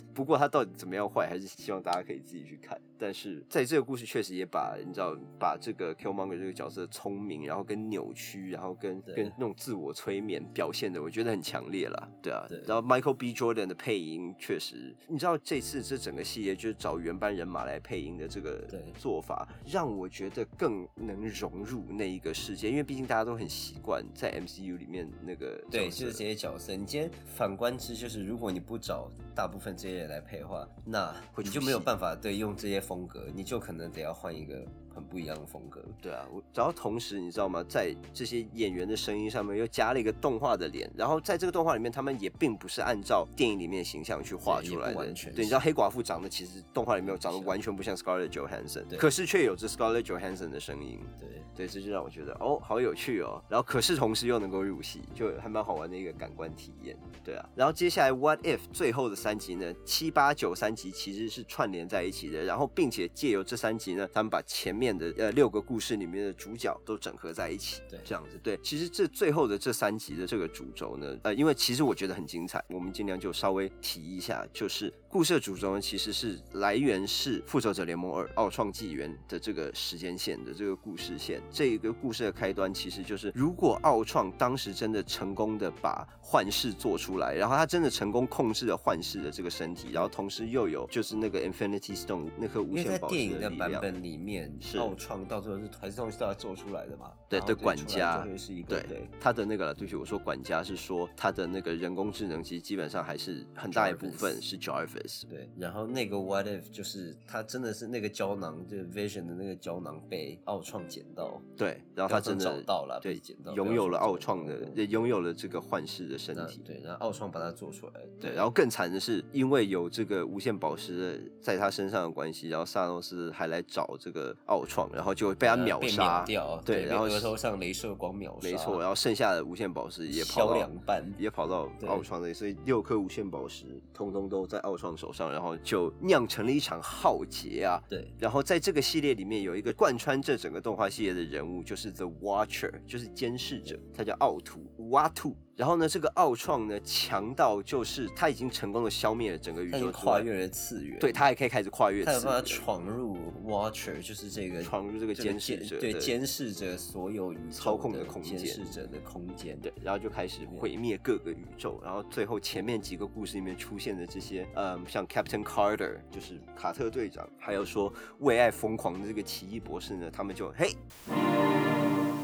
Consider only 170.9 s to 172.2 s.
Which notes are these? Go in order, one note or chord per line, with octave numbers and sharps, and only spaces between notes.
A#2 D3 D#3 G3 D4 F4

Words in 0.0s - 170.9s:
不过他到底怎么样坏，还是希望大家可以自己去看。但是在这个故事确实也把你知道把这个 Killmonger 这个角色聪明，然后跟扭曲，然后跟跟那种自我催眠表现的，我觉得很强烈了。对啊，然后 Michael B. Jordan 的配音确实，你知道这次这整个系列就是找原班人马来配音的这个 做法，让我觉得更能融入那一个世界，因为毕竟大家都很习惯在 MCU 里面那个对，就是这些角色。你今天反观之，就是如果你不找大部分这些人来配的话，那你就没有办法对用这些风格，你就可能得要换一个。很不一样的风格，对啊，我然后同时你知道吗，在这些演员的声音上面又加了一个动画的脸，然后在这个动画里面，他们也并不是按照电影里面形象去画出来的，完全。对，你知道黑寡妇长得其实动画里面长得完全不像 Scarlett Johansson，对，可是却有着 Scarlett Johansson 的声音，对。对，这就让我觉得哦，好有趣哦，然后可是同时又能够入戏，就还蛮好玩的一个感官体验，对啊，然后接下来 What If 最后的三集呢，七八九三集其实是串联在一起的，然后并且借由这三集呢，他们把前面的呃六个。故事里面的主角都整合在一起，对，这样子，对。其实这最后的这三集的这个主轴呢，呃，因为其实我觉得很精彩，我们尽量就稍微提一下，就是故事的主轴呢，其实是来源是《复仇者联盟二：奥创纪元》的这个时间线的这个故事线。这个故事的开端其实就是，如果奥创当时真的成功的把幻视做出来，然后他真的成功控制了幻视的这个身体，然后同时又有就是那个 Infinity Stone 那颗无限宝石的力量。电影的版本里面，奥创到最后。是还是东西都要做出来的嘛？对，对，管家。是一个对他的那个，对不起，我说管家是说他的那个人工智能，其实基本上还是很大一部分是 Jarvis。对，然后那个 What If 就是他真的是那个胶囊，就 Vision 的那个胶囊被奥创捡到，对，然后他真的找到了，对，捡到，拥有了奥创的，也拥有了这个幻视的身体，对，然后奥创把它做出来，对，然后更惨的是，因为有这个无限宝石在他身上的关系，然后萨诺斯还来找这个奥创，然后就被他秒。杀掉，对，然后额头上镭射光秒杀，没错，然后剩下的无限宝石也跑两半，也跑到奥创那里，所以六颗无限宝石通通都在奥创手上，然后就酿成了一场浩劫啊！对，然后在这个系列里面有一个贯穿这整个动画系列的人物，就是 The Watcher，就是监视者，他叫奥图瓦图。然后呢，这个奥创呢强到就是他已经成功的消灭了整个宇宙，跨越了次元，对他还可以开始跨越，他有办法闯入 Watcher，就是这个闯入这个监视者，对监视着所有宇宙操控的空间，监视者的空间，对，然后就开始毁灭各个宇宙，然后最后前面几个故事里面出现的这些，嗯，像 Captain Carter，就是卡特队长，还有说为爱疯狂的这个奇异博士呢，他们就嘿